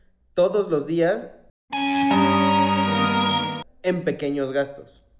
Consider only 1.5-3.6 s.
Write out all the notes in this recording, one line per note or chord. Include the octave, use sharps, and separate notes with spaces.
F#2 C#4 G#5
G2 A#4 D#6
D#3 A#3 B3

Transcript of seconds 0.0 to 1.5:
todos los días